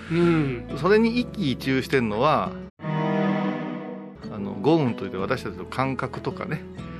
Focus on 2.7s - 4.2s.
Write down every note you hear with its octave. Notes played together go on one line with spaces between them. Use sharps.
D#3 E3 G3 B3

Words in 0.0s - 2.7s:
うん。それに一喜一憂してるのは